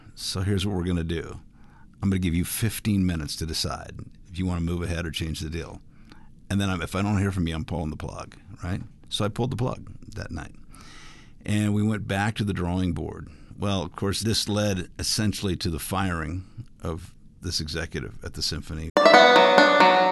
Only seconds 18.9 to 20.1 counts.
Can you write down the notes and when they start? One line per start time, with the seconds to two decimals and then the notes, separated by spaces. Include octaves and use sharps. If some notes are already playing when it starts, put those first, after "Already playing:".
18.97 D5
19.05 E5
19.14 B3 F#5
19.36 F#3
19.58 D4
19.80 F#3